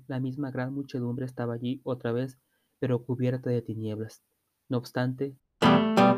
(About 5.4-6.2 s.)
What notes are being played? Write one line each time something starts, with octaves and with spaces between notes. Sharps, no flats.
E2 B2 G3 A3
B2 G3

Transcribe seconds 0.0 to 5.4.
la misma gran muchedumbre estaba allí otra vez, pero cubierta de tinieblas. No obstante,